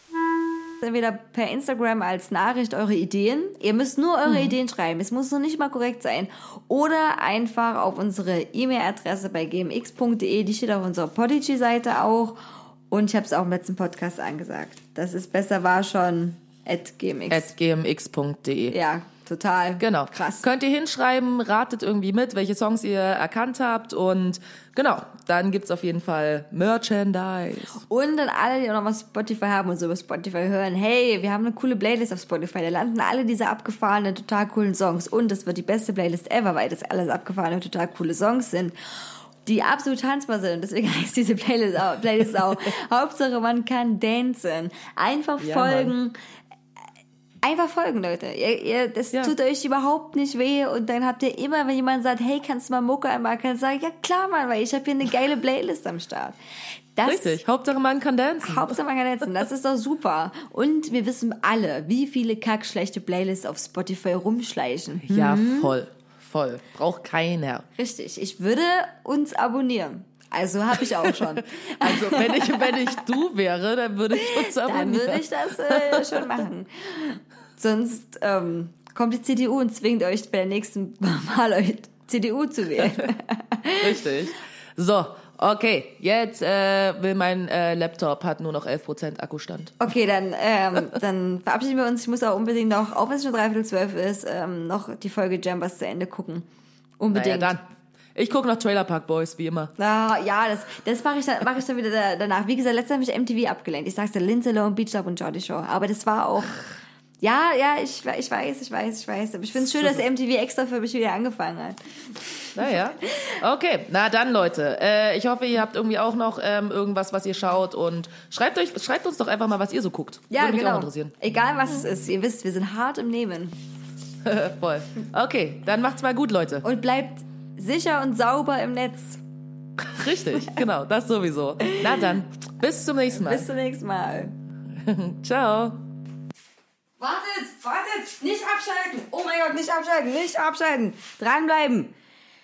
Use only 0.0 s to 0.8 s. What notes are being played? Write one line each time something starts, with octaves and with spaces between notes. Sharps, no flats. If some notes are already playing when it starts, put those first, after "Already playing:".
E4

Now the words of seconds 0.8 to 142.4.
entweder per Instagram als Nachricht eure Ideen. Ihr müsst nur eure mhm. Ideen schreiben. Es muss noch nicht mal korrekt sein. Oder einfach auf unsere E-Mail-Adresse bei gmx.de. Die steht auf unserer Podigy-Seite auch. Und ich habe es auch im letzten Podcast angesagt. Das ist besser war schon at gmx. At gmx.de. Ja, total. Genau. Krass. Könnt ihr hinschreiben, ratet irgendwie mit, welche Songs ihr erkannt habt und genau, dann gibt's auf jeden Fall Merchandise. Und dann alle, die auch noch was Spotify haben und so über Spotify hören, hey, wir haben eine coole Playlist auf Spotify, da landen alle diese abgefahrenen, total coolen Songs und das wird die beste Playlist ever, weil das alles abgefahrene, total coole Songs sind die absolut tanzbar sind. Deswegen heißt diese Playlist auch. Playlist auch. Hauptsache, man kann dancen. Einfach ja, folgen. Einfach folgen, Leute. Ihr, ihr, das ja. tut euch überhaupt nicht weh und dann habt ihr immer, wenn jemand sagt, hey, kannst du mal Mucke einmal, kannst du sagen, ja klar, Mann, weil ich habe hier eine geile Playlist am Start. Das, Richtig, Hauptsache man kann dancen. Hauptsache man kann dancen, das ist doch super. Und wir wissen alle, wie viele kackschlechte Playlists auf Spotify rumschleichen. Hm? Ja, voll, voll. Braucht keiner. Richtig, ich würde uns abonnieren. Also habe ich auch schon. Also wenn ich, wenn ich du wäre, dann würde ich uns abonnieren. Dann würde ich das äh, schon machen. Sonst ähm, kommt die CDU und zwingt euch bei der nächsten Mal euch CDU zu wählen. Richtig. So, okay, jetzt äh, will mein äh, Laptop hat nur noch 11% Akkustand. Okay, dann, ähm, dann verabschieden wir uns. Ich muss auch unbedingt noch, auch wenn es schon dreiviertel zwölf ist, ähm, noch die Folge Jambers zu Ende gucken. Unbedingt. Naja, dann. Ich gucke noch Trailer Park Boys, wie immer. Ah, ja, das, das mache ich, dann, mach ich dann wieder danach. Wie gesagt, letztes Mal habe ich MTV abgelenkt. Ich sag's dir, Lindsay Lohan, Beach Club und Jordi Show. Aber das war auch... Ja, ja, ich, ich weiß, ich weiß, ich weiß. Aber ich finde es schön, dass MTV extra für mich wieder angefangen hat. Naja. Okay, na dann, Leute. Äh, ich hoffe, ihr habt irgendwie auch noch ähm, irgendwas, was ihr schaut und schreibt euch, schreibt uns doch einfach mal, was ihr so guckt. Ja, Würde mich genau. auch interessieren. Egal was es ist, ihr wisst, wir sind hart im Nehmen. Voll. Okay, dann macht's mal gut, Leute. Und bleibt sicher und sauber im Netz. Richtig, genau, das sowieso. Na dann, bis zum nächsten Mal. Bis zum nächsten Mal. Ciao. Wartet, wartet, nicht abschalten. Oh mein Gott, nicht abschalten, nicht abschalten. Dranbleiben.